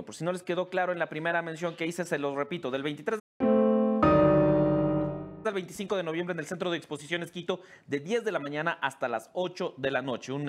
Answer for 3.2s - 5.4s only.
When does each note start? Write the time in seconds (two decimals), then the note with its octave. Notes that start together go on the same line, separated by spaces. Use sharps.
3.40 A3 C4
4.03 G1 D#3 F#3 D#4 D5 D#6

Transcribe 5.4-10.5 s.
al 25 de noviembre en el Centro de Exposiciones Quito, de 10 de la mañana hasta las 8 de la noche. Un